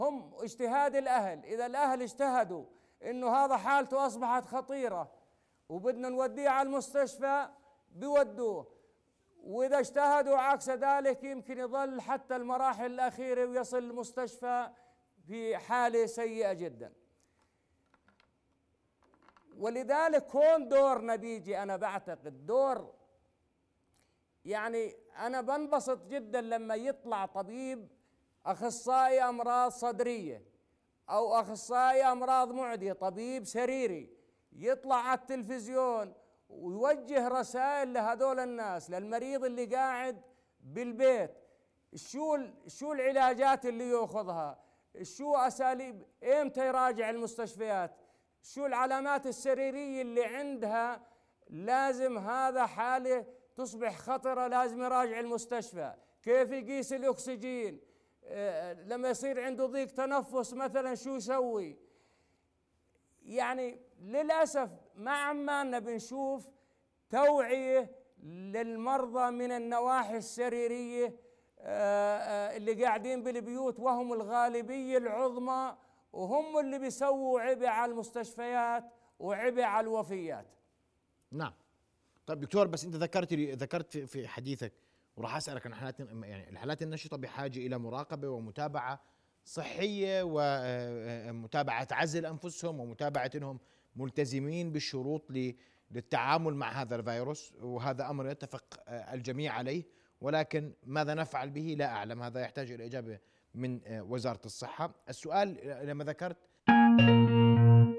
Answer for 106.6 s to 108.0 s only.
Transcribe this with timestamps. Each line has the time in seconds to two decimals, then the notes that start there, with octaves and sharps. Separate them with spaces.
106.68 A#3 G#5
106.99 A#2 C#5
107.08 A#4
107.27 A#3
107.56 A#2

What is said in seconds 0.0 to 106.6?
هم اجتهاد الأهل. إذا الأهل اجتهدوا إنه هذا حالته أصبحت خطيرة وبدنا نوديه على المستشفى بودوه وإذا اجتهدوا عكس ذلك يمكن يظل حتى المراحل الأخيرة ويصل المستشفى في حالة سيئة جدا. ولذلك هون دورنا بيجي أنا بعتقد دور يعني أنا بنبسط جدا لما يطلع طبيب أخصائي أمراض صدرية أو أخصائي أمراض معدية طبيب سريري يطلع على التلفزيون ويوجه رسائل لهذول الناس للمريض اللي قاعد بالبيت. شو شو العلاجات اللي يأخذها؟ شو أساليب؟ إمتى يراجع المستشفيات؟ شو العلامات السريرية اللي عندها؟ لازم هذا حالة تصبح خطرة لازم يراجع المستشفى. كيف يقيس الأكسجين؟ آه، لما يصير عنده ضيق تنفس مثلا شو يسوي؟ يعني للأسف ما عمالنا بنشوف توعية للمرضى من النواحي السريرية آه، آه، اللي قاعدين بالبيوت وهم الغالبية العظمى وهم اللي بيسووا عبء على المستشفيات وعبء على الوفيات. نعم. طيب دكتور بس انت ذكرت ذكرت في حديثك وراح أسألك عن حالات يعني الحالات النشطة بحاجة إلى مراقبة ومتابعة صحية ومتابعه عزل أنفسهم ومتابعة إنهم ملتزمين بالشروط للتعامل مع هذا الفيروس وهذا أمر يتفق الجميع عليه. ولكن ماذا نفعل به؟ لا أعلم. هذا يحتاج إلى إجابة من وزارة الصحة. السؤال لما ذكرت